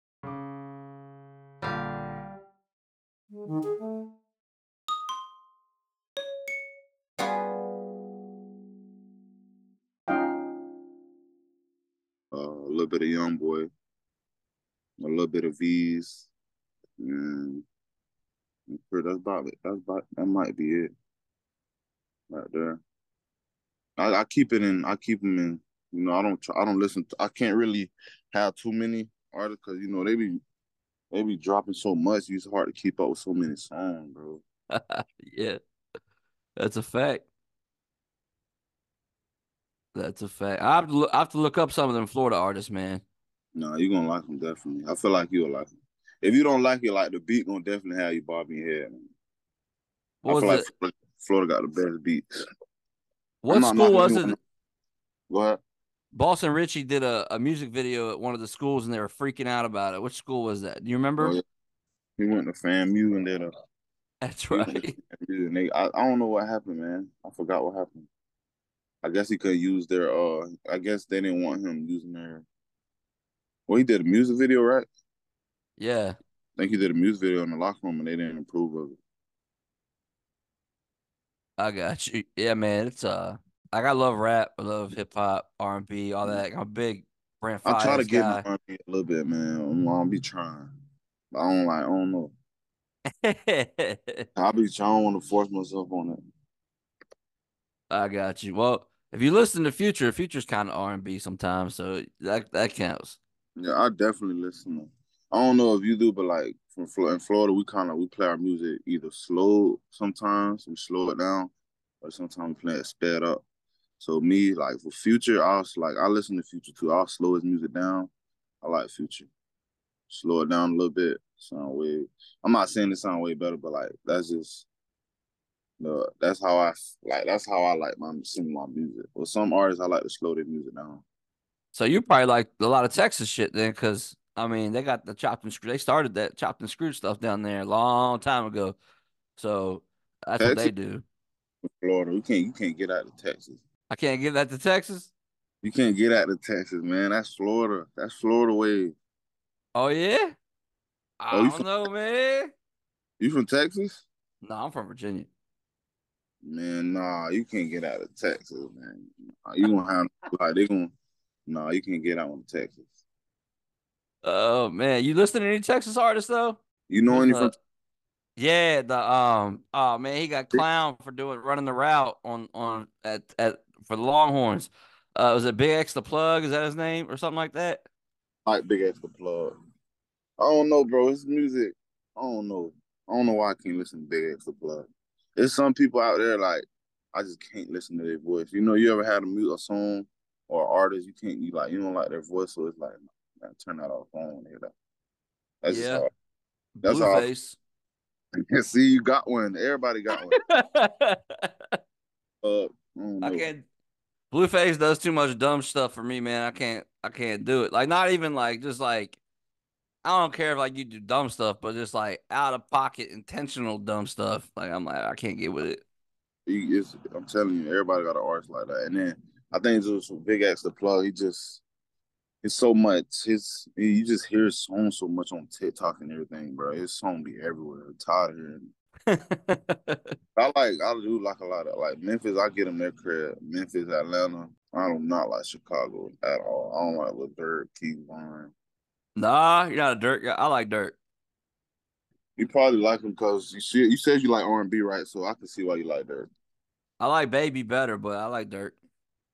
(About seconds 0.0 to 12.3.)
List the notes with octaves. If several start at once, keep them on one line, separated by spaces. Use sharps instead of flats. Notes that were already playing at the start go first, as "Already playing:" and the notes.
C#3 D6
A#1 D3 G3 F5
G#3
D#3
G#4
A3
D#6
C6
C#5
C#7
G3 B3 F4 F#4 G#4 B4
C#4 D#4 F4 D#5 F5 G5